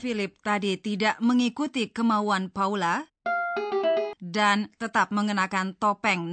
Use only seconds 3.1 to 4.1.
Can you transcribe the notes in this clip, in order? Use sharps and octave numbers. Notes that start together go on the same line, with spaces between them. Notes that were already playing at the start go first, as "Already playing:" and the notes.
F5
G#4
G4
E4
G#4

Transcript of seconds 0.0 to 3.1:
Philip tadi tidak mengikuti kemauan Paula